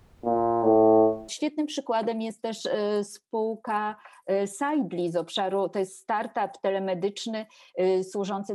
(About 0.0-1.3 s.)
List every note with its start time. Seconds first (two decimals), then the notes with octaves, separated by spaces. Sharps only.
0.24 A#2
0.64 A2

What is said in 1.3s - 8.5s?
świetnym przykładem jest też spółka Sidely z obszaru, to jest startup telemedyczny służący